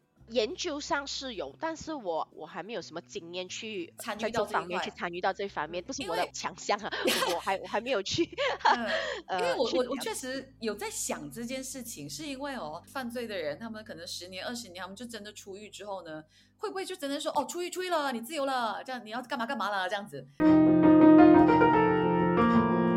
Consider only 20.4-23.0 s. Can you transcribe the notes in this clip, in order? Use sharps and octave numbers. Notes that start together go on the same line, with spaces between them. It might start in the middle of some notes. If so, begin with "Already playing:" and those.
Already playing: F3 D#4
C3
F3
F3 D#4
F3 D#4
F3 F4
C3 D#4
A#4
C3
A#4
F3 A4
C3
F3
F3
F3 A#3
A2
F3